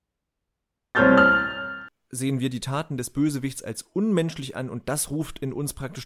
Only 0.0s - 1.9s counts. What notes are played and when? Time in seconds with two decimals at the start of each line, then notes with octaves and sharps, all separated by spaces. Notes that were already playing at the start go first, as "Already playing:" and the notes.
0.95 C2 C5 C#5 F6 G6 A6
1.17 F6